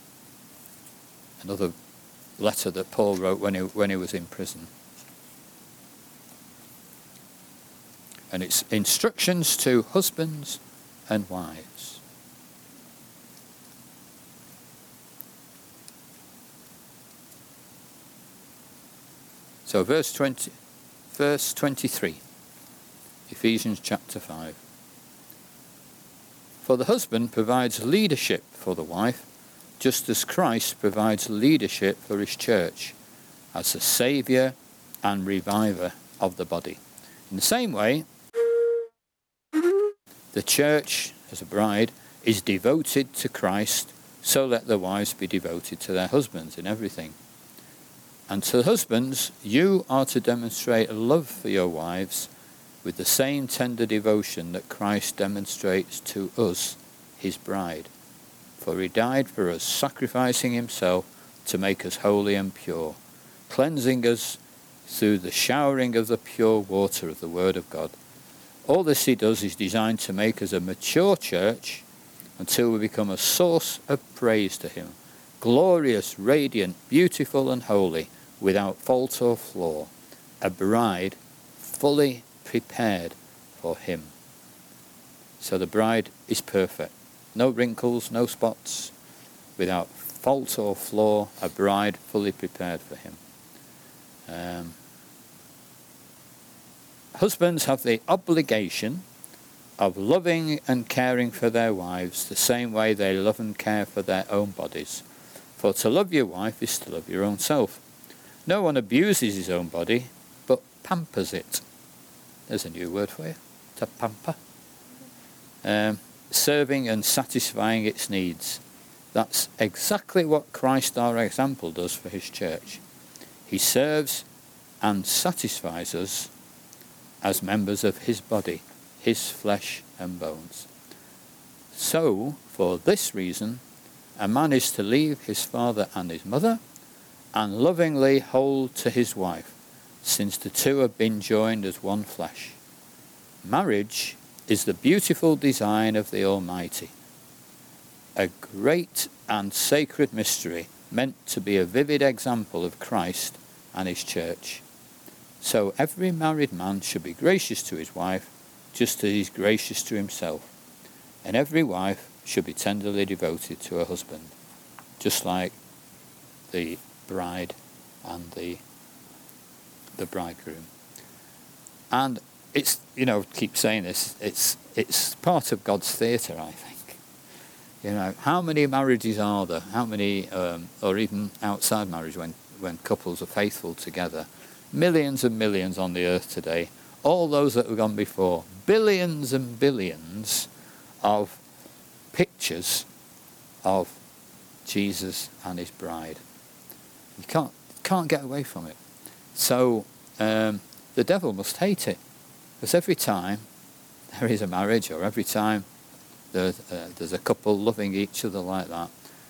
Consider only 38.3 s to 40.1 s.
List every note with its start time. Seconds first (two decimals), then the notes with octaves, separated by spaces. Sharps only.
38.35 A#4
39.54 D#4
39.62 F4
39.71 G4
39.80 G#4